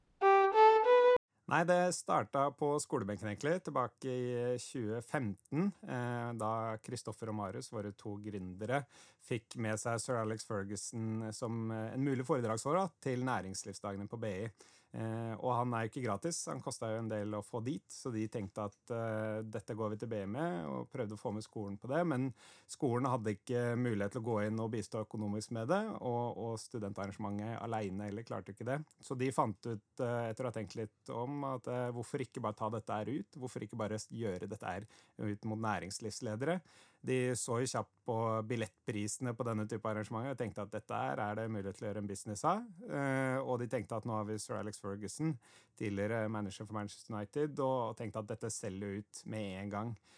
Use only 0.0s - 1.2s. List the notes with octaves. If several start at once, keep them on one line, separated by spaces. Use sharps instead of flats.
G4
A4
B4